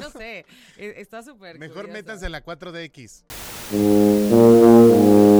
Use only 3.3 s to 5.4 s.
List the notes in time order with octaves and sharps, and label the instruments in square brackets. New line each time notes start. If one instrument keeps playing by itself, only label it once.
[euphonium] G#2
A#2
A#2
G#2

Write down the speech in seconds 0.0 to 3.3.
no sé. e- Está súper Mejor curioso. métanse en la 4DX,